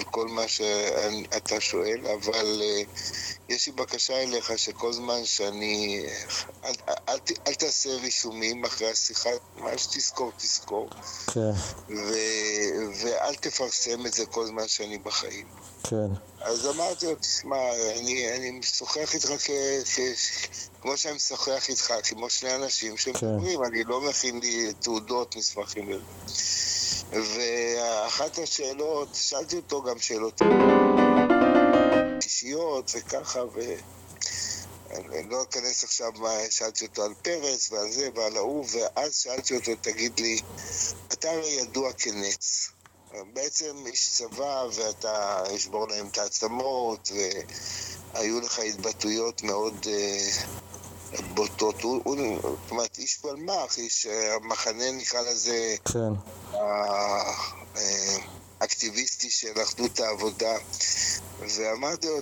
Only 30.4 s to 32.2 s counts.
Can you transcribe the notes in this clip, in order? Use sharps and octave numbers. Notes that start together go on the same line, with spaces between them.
F3 G#3
G3 B3
G#3 C4
B3 D4
B3 D4
B3 D4
D4 F4
C4 D#4
D4 F4
C4 D#4
C4 D#4